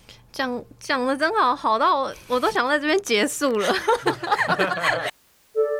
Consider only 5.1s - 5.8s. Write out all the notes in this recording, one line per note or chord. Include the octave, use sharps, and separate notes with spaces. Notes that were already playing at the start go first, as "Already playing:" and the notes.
A4 D5